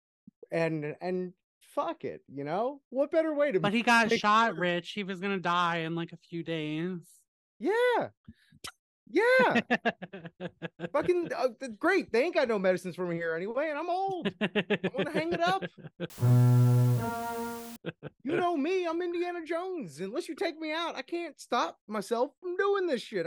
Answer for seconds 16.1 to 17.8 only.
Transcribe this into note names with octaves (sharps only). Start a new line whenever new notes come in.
B2
A#3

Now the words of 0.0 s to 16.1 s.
and, and, Fuck it, you know what better way to But he got shot, sure- Rich. He was gonna die in like a few days. Yeah. Yeah. Fucking uh, great. They ain't got no medicines for me here anyway, and I'm old. I'm gonna hang it up.